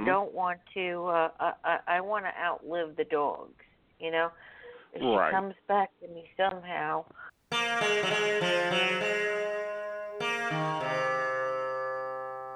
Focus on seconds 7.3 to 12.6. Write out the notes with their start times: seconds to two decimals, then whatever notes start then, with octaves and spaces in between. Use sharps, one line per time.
7.52 A#3
7.81 G#3
8.03 F#3
8.11 G#3
8.41 F3
8.71 F#3
9.01 G#3
10.20 A#3
10.50 D#3
10.80 C3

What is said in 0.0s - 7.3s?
don't want to. uh I I, I want to outlive the dogs. You know, if Right. she comes back to me somehow,